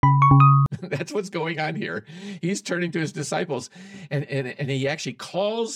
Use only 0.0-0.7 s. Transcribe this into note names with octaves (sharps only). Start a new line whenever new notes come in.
C#3 B5
C#6
C#3
D#6